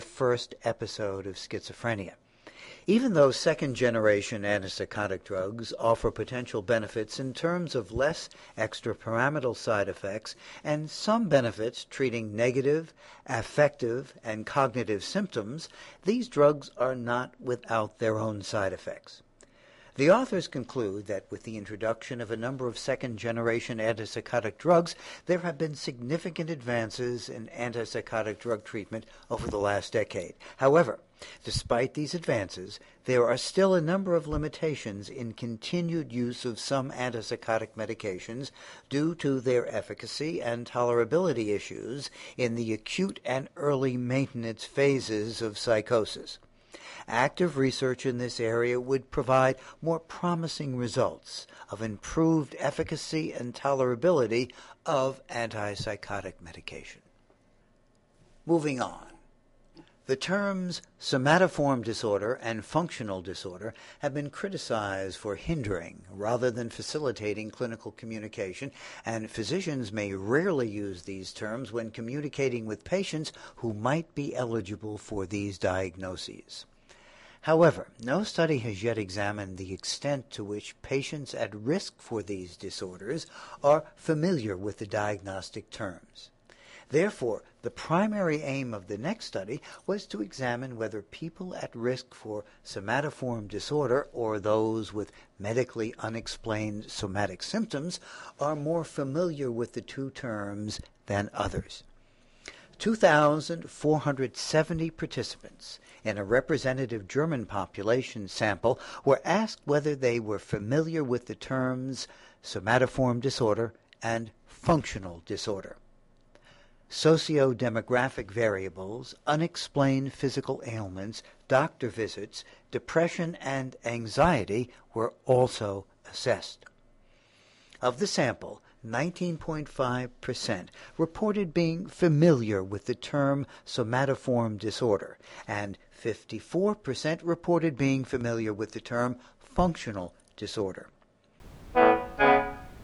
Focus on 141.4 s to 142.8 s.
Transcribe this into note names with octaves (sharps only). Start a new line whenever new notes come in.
A2 E3 B3
C#3 G#3 B3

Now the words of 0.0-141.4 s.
first episode of schizophrenia. Even though second generation antipsychotic drugs offer potential benefits in terms of less extrapyramidal side effects and some benefits treating negative, affective, and cognitive symptoms, these drugs are not without their own side effects. The authors conclude that with the introduction of a number of second generation antipsychotic drugs, there have been significant advances in antipsychotic drug treatment over the last decade. However, Despite these advances, there are still a number of limitations in continued use of some antipsychotic medications due to their efficacy and tolerability issues in the acute and early maintenance phases of psychosis. Active research in this area would provide more promising results of improved efficacy and tolerability of antipsychotic medication. Moving on. The terms somatoform disorder and functional disorder have been criticized for hindering rather than facilitating clinical communication, and physicians may rarely use these terms when communicating with patients who might be eligible for these diagnoses. However, no study has yet examined the extent to which patients at risk for these disorders are familiar with the diagnostic terms. Therefore, the primary aim of the next study was to examine whether people at risk for somatoform disorder or those with medically unexplained somatic symptoms are more familiar with the two terms than others. 2,470 participants in a representative German population sample were asked whether they were familiar with the terms somatoform disorder and functional disorder. Socio-demographic variables, unexplained physical ailments, doctor visits, depression, and anxiety were also assessed. Of the sample, 19.5% reported being familiar with the term somatoform disorder, and 54% reported being familiar with the term functional disorder.